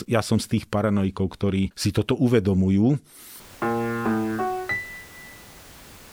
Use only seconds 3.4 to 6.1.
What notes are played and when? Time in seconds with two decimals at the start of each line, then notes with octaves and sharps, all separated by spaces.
3.62 A#2
4.05 A2
4.39 F#4
4.69 B6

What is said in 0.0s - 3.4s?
ja som z tých paranoikov, ktorí si toto uvedomujú,